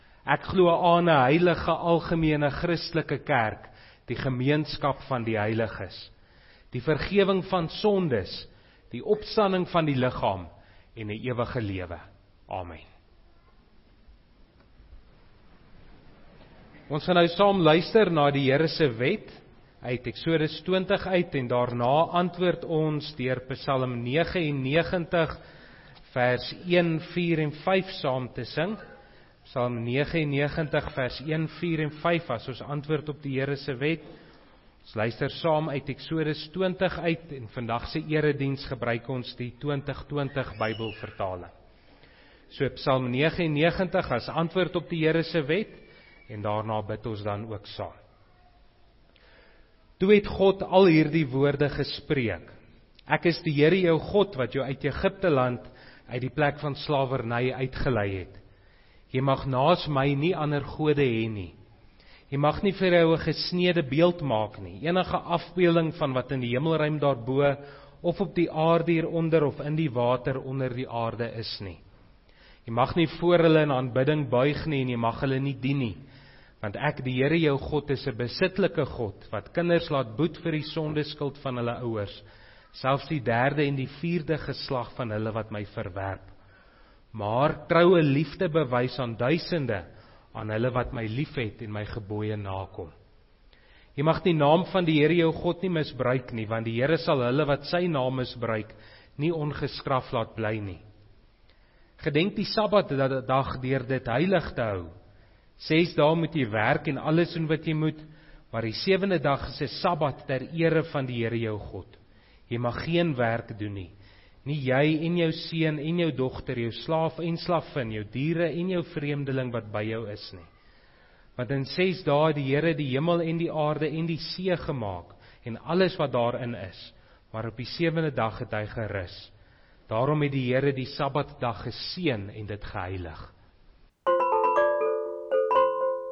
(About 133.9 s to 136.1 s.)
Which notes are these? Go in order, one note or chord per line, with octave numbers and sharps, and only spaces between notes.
F4 C5 C6
B4 B5
A4 B4 A5
B4 B5
F4 D5 D6
A4 C5
F4
A4 C5
B5
F4 C5 C6
C5